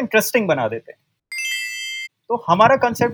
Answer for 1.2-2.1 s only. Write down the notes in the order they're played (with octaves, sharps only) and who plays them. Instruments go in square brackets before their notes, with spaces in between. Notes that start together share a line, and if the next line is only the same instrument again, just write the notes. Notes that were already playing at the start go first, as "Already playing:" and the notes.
[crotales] C7
E7
G7
B6